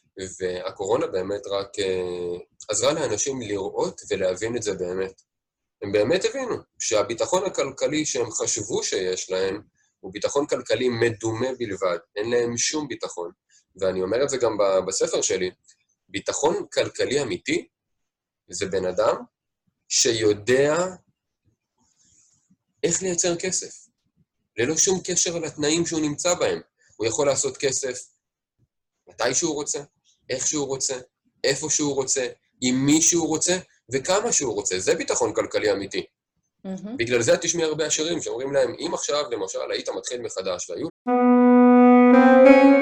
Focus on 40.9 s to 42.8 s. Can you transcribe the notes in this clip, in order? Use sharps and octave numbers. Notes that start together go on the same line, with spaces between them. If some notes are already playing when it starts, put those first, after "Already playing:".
B3
C4
C#4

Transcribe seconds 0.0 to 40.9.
והקורונה באמת רק uh, עזרה לאנשים לראות ולהבין את זה באמת. הם באמת הבינו שהביטחון הכלכלי שהם חשבו שיש להם, הוא ביטחון כלכלי מדומה בלבד, אין להם שום ביטחון. ואני אומר את זה גם בספר שלי, ביטחון כלכלי אמיתי זה בן אדם שיודע איך לייצר כסף, ללא שום קשר לתנאים שהוא נמצא בהם. הוא יכול לעשות כסף מתי שהוא רוצה, איך שהוא רוצה, איפה שהוא רוצה, עם מי שהוא רוצה וכמה שהוא רוצה. זה ביטחון כלכלי אמיתי. Mm-hmm. בגלל זה את תשמעי הרבה עשירים שאומרים להם, אם עכשיו, למשל, היית מתחיל מחדש והיו